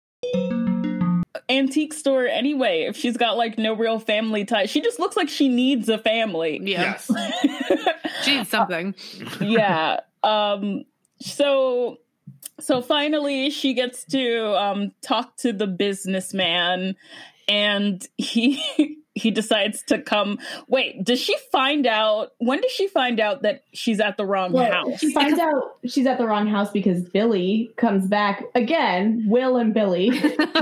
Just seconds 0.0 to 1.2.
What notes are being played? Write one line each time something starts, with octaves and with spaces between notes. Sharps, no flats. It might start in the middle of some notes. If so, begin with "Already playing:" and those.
B4
F#3 C5
A#3
F#3
D4
F3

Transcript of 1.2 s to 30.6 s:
antique store anyway if she's got like no real family ties? She just looks like she needs a family. Yeah. Yes. She needs something. yeah. Um so so finally she gets to um talk to the businessman and he he decides to come wait does she find out when does she find out that she's at the wrong Well, house she finds out she's at the wrong house because Billy comes back again. Will and Billy,